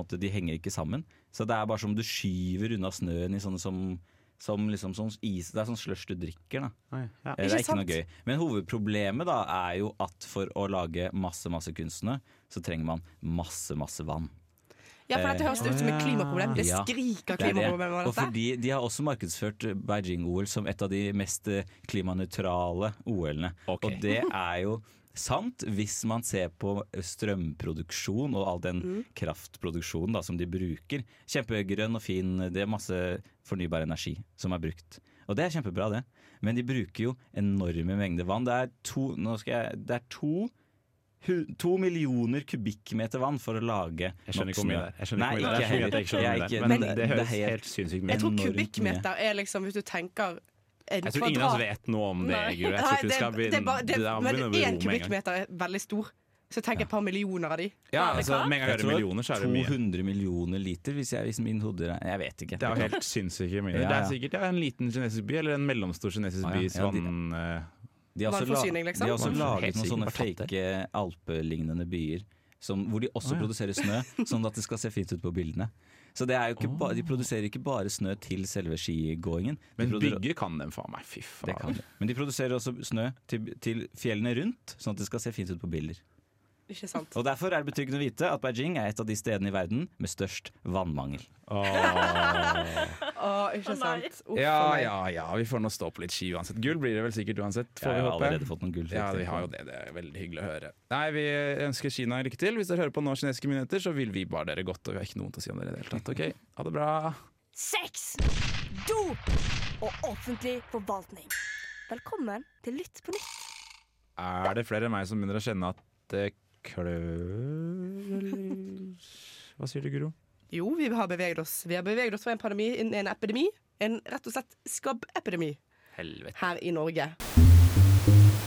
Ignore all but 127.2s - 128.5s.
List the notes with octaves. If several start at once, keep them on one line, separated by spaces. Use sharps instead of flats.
E2
F2
G2
G#2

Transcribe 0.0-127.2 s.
måte De henger ikke sammen. Så det er bare som du skyver unna snøen i sånne som som liksom sånn is, Det er sånn slush du drikker. da Ja. Eh, Det er ikke noe gøy. Men hovedproblemet da er jo at for å lage masse masse kunstsnø, så trenger man masse, masse vann. Ja, for dette høres ut som et klimaproblem. Det skriker Det er det. klimaproblem av Og dette. fordi De har også markedsført Beijing-OL som et av de mest eh, klimanøytrale OL-ene. Okay. Og det er jo sant hvis man ser på strømproduksjon og all den Mm. kraftproduksjonen da, som de bruker. Kjempegrønn og fin. Det er masse fornybar energi som er brukt. Og det er kjempebra, det. Men de bruker jo enorme mengder vann. Det er to, nå skal jeg, det er to To millioner kubikkmeter vann for å lage Jeg skjønner nok ikke hvor mye snø. det er. Jeg skjønner Nei, ikke hvor mye det er. ikke Jeg det er Men ikke- det høres er helt sinnssykt mye Jeg tror kubikkmeter er liksom, hvis du tenker en Jeg tror ingen av oss vet noe om det, Nei. Det det, det, det, men én kubikkmeter er veldig stor. Så tenk et par millioner av de. Ja, altså, med en gang jeg hører millioner, så er det mye. 200 millioner liter, hvis, jeg, hvis min hode er Jeg vet ikke. Det er helt sinnssyke mye. Det er sikkert en liten kinesisk by, eller en mellomstor kinesisk bys vann... eh, De har også, la, liksom? de har også laget noen sånne fake alpelignende byer. Som, hvor de også oh, ja. produserer snø, sånn at det skal se fint ut på bildene. Så det er jo ikke ba, De produserer ikke bare snø til selve skigåingen. Men bygge kan den faen meg, fy faen. Men de produserer også snø til, til fjellene rundt, sånn at det skal se fint ut på bilder. Ikke sant? Og Derfor er det betryggende å vite at Beijing er et av de stedene i verden med størst vannmangel. Åh, ikke sant? Uff, Ja, ja, ja, vi får nå stå på litt ski uansett. Gull blir det vel sikkert uansett, Jeg får vi har håpe. allerede fått noen gull. Ja, vi har jo det. Det er veldig hyggelig å høre. Nei, Vi ønsker Kina lykke til. Hvis dere hører på nå kinesiske myndigheter, så vil vi bare dere godt, og vi har ikke noe til å si om dere i det hele tatt. Ok, Ha det bra. Sex, dop og offentlig forvaltning. Velkommen til Lytt på nytt. Er det flere enn meg som begynner å kjenne at det klør, Hva sier du, Guro? Jo, vi har beveget oss. Vi har beveget oss fra en pandemi inn i en epidemi. En rett og slett skabbepidemi her i Norge.